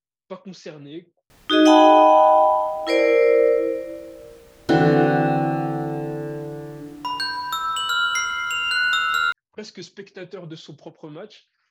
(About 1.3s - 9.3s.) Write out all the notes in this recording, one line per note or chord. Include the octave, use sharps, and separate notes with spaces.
D#4 F#4 G#4 D#5
D#5 F#5 G5 A5 B5
E4 A#4 C5 D5
D3 E3 C4 F#4
B5
G6
E6
F#7
F6
C7
F7
F#6
E6
F6